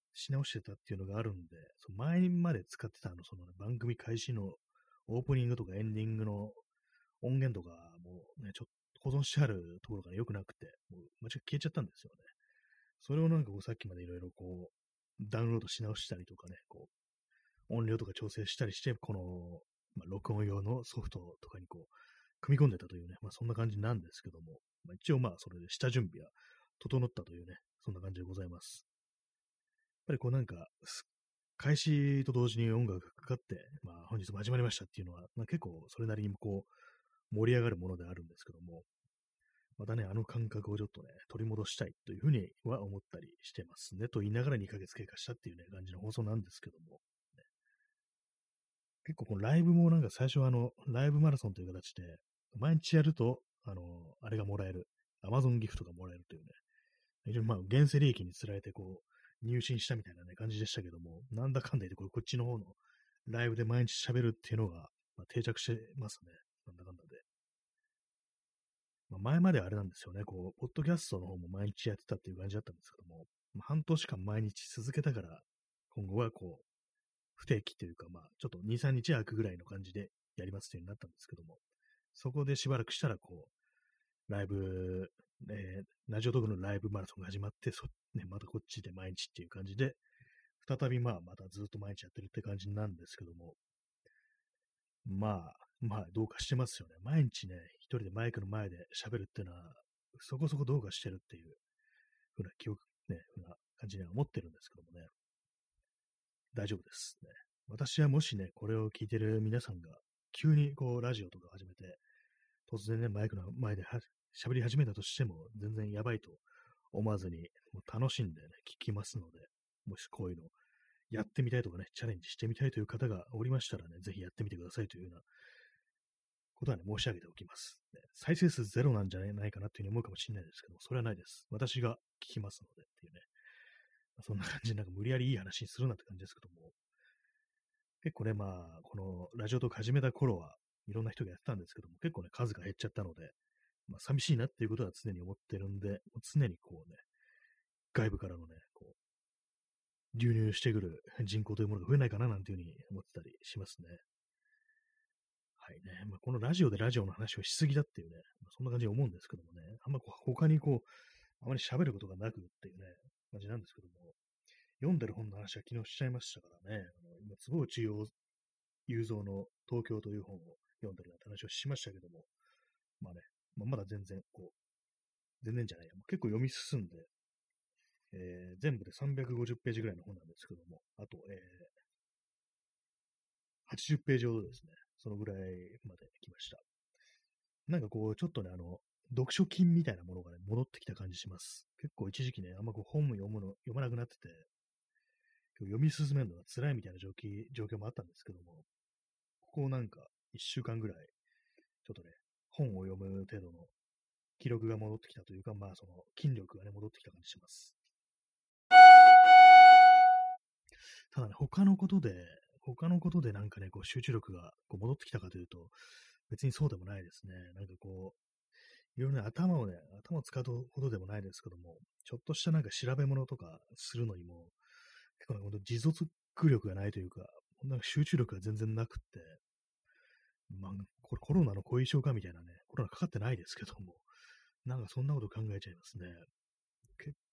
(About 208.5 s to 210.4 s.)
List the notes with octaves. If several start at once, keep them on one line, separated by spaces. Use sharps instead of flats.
F#5
F#5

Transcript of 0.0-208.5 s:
し直してたっていうのがあるんで、その前まで使ってたあの、その、ね、番組開始のオープニングとかエンディングの音源とか、もうね、ちょっと保存してあるところが良くなくて、もう間違い消えちゃったんですよね。それをなんかこうさっきまでいろいろこう、ダウンロードし直したりとかね、こう、音量とか調整したりして、この、まあ、録音用のソフトとかにこう、組み込んでたというね、まあそんな感じなんですけども、まあ、一応まあそれで下準備は整ったというね、そんな感じでございます。やっぱりこうなんか、開始と同時に音楽がかかって、まあ本日も始まりましたっていうのは、まあ、結構それなりにこう盛り上がるものであるんですけども、またね、あの感覚をちょっとね、取り戻したいというふうには思ったりしてますね。と言いながら2ヶ月経過したっていうね、感じの放送なんですけども、ね、結構このライブもなんか最初はあの、ライブマラソンという形で、毎日やると、あの、あれがもらえる。アマゾンギフトがもらえるというね。非常にまあ、現世利益につられてこう、入信したみたいなね、感じでしたけども、なんだかんだ言って、これこっちの方のライブで毎日喋るっていうのが、まあ、定着してますね。なんだかんだで。まあ、前まではあれなんですよね、こう、ポッドキャストの方も毎日やってたっていう感じだったんですけども、まあ、半年間毎日続けたから、今後はこう、不定期というか、まあ、ちょっと2、3日空くぐらいの感じでやりますというになったんですけども、そこでしばらくしたら、こう、ライブ、えー、ラジオトークのライブマラソンが始まって、そ、ね、またこっちで毎日っていう感じで、再びまあ、またずっと毎日やってるって感じなんですけども、まあ、まあ、どうかしてますよね。毎日ね、一人でマイクの前で喋るっていうのは、そこそこどうかしてるっていうふうな記憶、ね、ふうな感じには思ってるんですけどもね。大丈夫です。ね。私はもしね、これを聞いてる皆さんが、急にこう、ラジオとか始めて、突然ね、マイクの前で喋り始めたとしても、全然やばいと思わずに、もう楽しんでね、聞きますので、もしこういうのやってみたいとかね、チャレンジしてみたいという方がおりましたらね、ぜひやってみてくださいというようなことはね、申し上げておきます。ね、再生数ゼロなんじゃないかなっていうふうに思うかもしれないですけども、それはないです。私が聞きますのでっていうね。そんな感じでなんか無理やりいい話にするなって感じですけども、結構ね、まあ、このラジオトーク始めた頃はいろんな人がやってたんですけども、結構ね、数が減っちゃったので、まあ、寂しいなっていうことは常に思ってるんで、常にこうね、外部からのね、こう、流入してくる人口というものが増えないかななんていうふうに思ってたりしますね。はいね。まあ、このラジオでラジオの話をしすぎだっていうね、まあ、そんな感じで思うんですけどもね、あんまこう他にこう、あまり喋ることがなくっていうね、感じなんですけども、読んでる本の話は昨日しちゃいましたからね、あの今、坪内雄三の東京という本を読んでるなんて話をしましたけども、まあね、まあ、まだ全然、こう、全然じゃないや、結構読み進んで、えー、全部で350ページぐらいの本なんですけども、あと、えー、80ページほどですね、そのぐらい まで来ました。なんかこう、ちょっとね、あの、読書筋みたいなものがね、戻ってきた感じします。結構一時期ね、あんまこう本も読むの、読まなくなってて、読み進めるのが辛いみたいな状況もあったんですけども、ここなんか一週間ぐらい、ちょっとね、本を読む程度の記録が戻ってきたというか、まあその筋力がね、戻ってきた感じします。